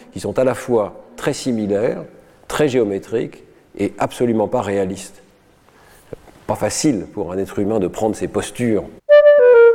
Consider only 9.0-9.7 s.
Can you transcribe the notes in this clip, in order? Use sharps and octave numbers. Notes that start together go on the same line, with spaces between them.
D5
D5
B4
A#4